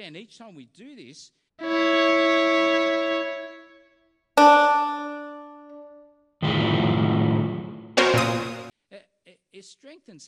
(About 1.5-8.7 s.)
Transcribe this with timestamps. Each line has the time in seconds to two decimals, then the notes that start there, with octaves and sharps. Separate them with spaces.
1.63 E4 C#5
4.37 D4
6.42 A2 D#3 F#3 E4 F4 G#4
7.97 B3 C#4 F#4 A#4 C5 C#5
8.14 A#2 D#6